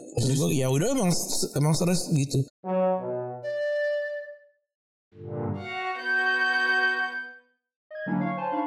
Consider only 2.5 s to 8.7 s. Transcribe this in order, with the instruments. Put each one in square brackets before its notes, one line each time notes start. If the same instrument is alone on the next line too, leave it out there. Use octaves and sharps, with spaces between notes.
[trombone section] F#3
B2
[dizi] D5
[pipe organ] G2 A#2 D3
[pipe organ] F#4 [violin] F5 F#5
[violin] B3 G6 [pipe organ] F#4
[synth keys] D#5 G#6
D3 F#3 A#3 C#4 D4 E4
C#5 F5 C#6
C5 C#5 G#5 A5 C6
D4 D#4 F5 A5 B5 C#6